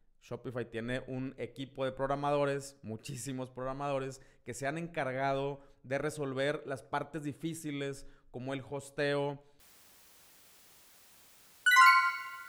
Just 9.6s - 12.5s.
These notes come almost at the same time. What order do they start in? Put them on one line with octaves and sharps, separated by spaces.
F#6 B6 C6 F6 C#7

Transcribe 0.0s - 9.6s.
Shopify tiene un equipo de programadores, muchísimos programadores, que se han encargado de resolver las partes difíciles como el hosteo,